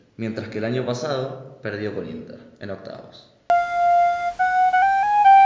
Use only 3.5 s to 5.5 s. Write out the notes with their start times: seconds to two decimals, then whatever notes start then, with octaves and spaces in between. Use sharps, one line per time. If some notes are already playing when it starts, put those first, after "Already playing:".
Already playing: F5
4.39 F#5
4.73 F#5
4.82 G5
5.03 G#5
5.25 G5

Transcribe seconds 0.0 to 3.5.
mientras que el año pasado perdió con Inter en octavos.